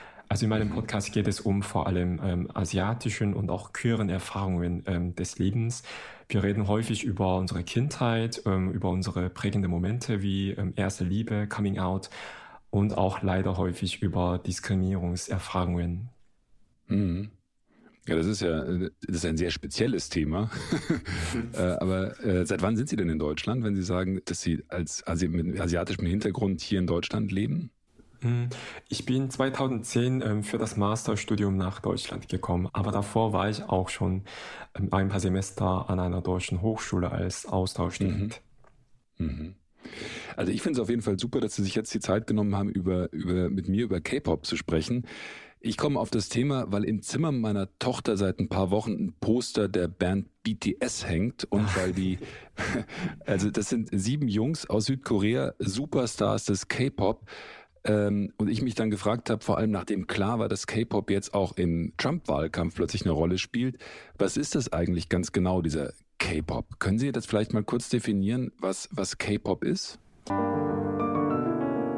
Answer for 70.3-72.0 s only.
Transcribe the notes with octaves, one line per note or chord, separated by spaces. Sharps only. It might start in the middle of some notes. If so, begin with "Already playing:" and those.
Already playing: G2 D4 G5 B5
A#3
D3
G2
D4
A#3 D6
D3 C#6
B2 E6
E4
C#4
A#3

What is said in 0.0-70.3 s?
Also in meinem mhm. Podcast geht es um vor allem ähm, asiatischen und auch queeren Erfahrungen ähm, des Lebens. Wir reden häufig über unsere Kindheit, ähm, über unsere prägenden Momente wie ähm, erste Liebe, Coming Out und auch leider häufig über Diskriminierungserfahrungen. Mhm. Ja, das ist ja das ist ein sehr spezielles Thema. äh, aber äh, seit wann sind Sie denn in Deutschland, wenn Sie sagen, dass Sie als Asi mit asiatischem Hintergrund hier in Deutschland leben? Hm, ich bin 2010 ähm, für das Masterstudium nach Deutschland gekommen, aber davor war ich auch schon ähm, ein paar Semester an einer deutschen Hochschule als Austauschstudent. Mhm. Mhm. Also ich finde es auf jeden Fall super, dass Sie sich jetzt die Zeit genommen haben, über, über mit mir über K-Pop zu sprechen. Ich komme auf das Thema, weil im Zimmer meiner Tochter seit ein paar Wochen ein Poster der Band BTS hängt und weil die, also das sind sieben Jungs aus Südkorea, Superstars des K-Pop. Ähm, und ich mich dann gefragt habe, vor allem nachdem klar war, dass K-Pop jetzt auch im Trump-Wahlkampf plötzlich eine Rolle spielt, was ist das eigentlich ganz genau, dieser K-Pop? Können Sie das vielleicht mal kurz definieren, was, was K-Pop ist?